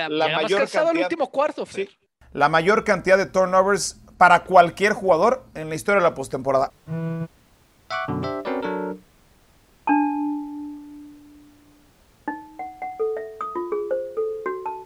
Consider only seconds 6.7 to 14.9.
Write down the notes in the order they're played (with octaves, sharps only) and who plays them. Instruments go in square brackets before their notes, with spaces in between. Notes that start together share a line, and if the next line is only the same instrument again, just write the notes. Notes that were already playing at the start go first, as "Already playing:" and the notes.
[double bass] E3
[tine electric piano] E5 F#5 C#6 D6 F#6
F#2 B2 D3
D4 G4 C5 E5
C4 C#4 F#4 A#4 B4 D5
F#3 D4 A4 A#4
[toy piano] D4 A5
D#4
F#5
F#5
A4
E5
D#6
F4
G#4
C5
A4
F#4
A5